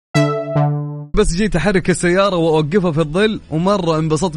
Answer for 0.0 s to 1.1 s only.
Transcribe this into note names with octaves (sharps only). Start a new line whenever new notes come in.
D3 E5
D3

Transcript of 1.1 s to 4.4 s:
بس جيت أحرك السيارة وأوقفها في الظل ومرة انبسطت